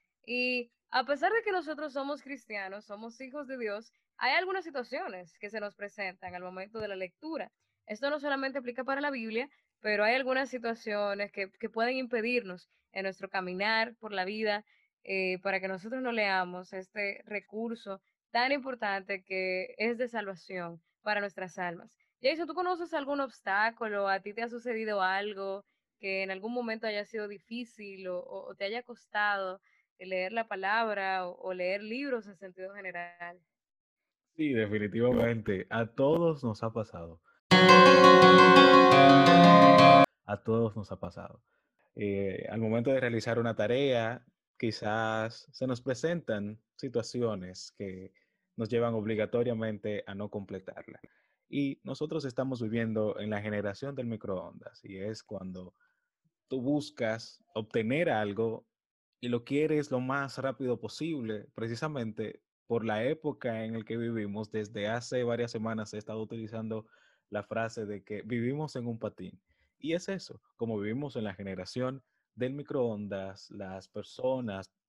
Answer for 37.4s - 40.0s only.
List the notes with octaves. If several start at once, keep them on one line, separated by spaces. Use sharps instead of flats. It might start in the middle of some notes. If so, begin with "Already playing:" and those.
F#3
C5
C#4
F#4
F#3
C5
C#4
F#4
C#3
C#3
F3
G#3
C#3
C#3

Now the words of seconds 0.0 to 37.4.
Y a pesar de que nosotros somos cristianos, somos hijos de Dios, hay algunas situaciones que se nos presentan al momento de la lectura. Esto no solamente aplica para la Biblia, pero hay algunas situaciones que, pueden impedirnos en nuestro caminar por la vida eh, para que nosotros no leamos este recurso tan importante que es de salvación para nuestras almas. Jason, ¿tú conoces algún obstáculo? ¿A ti te ha sucedido algo que en algún momento haya sido difícil o, te haya costado leer la palabra o leer libros en sentido general? Sí, definitivamente. A todos nos ha pasado.